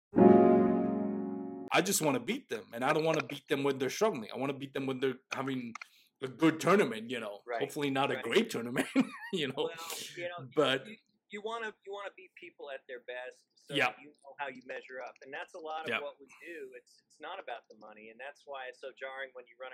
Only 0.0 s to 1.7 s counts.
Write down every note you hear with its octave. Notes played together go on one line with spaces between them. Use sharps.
A#2 F#3 G#3 C#4 F4